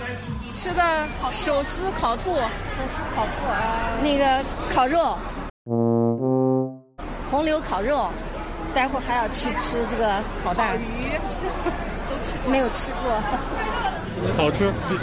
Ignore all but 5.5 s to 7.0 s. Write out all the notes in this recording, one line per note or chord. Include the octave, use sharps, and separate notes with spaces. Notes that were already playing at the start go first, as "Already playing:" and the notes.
A#2
C3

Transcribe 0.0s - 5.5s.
吃的手撕烤兔，手撕烤兔啊，那个烤肉，